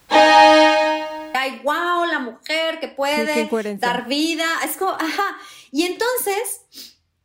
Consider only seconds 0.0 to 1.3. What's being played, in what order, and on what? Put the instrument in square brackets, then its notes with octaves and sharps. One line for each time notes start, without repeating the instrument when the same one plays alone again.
[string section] D#4 G#5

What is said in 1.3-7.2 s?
ay, wow, la mujer que puede dar vida. Es como, ajá. Y entonces,